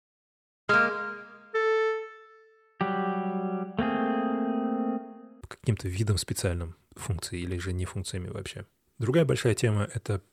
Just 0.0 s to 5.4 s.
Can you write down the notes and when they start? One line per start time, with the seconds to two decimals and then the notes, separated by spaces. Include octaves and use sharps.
0.69 G#3 A#3 F6
1.54 A4
2.81 F#3 G3 G4
3.79 A3 A#3 C4 G#4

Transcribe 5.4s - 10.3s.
каким видом специальным функций, или же не функциями вообще. Другая большая тема— это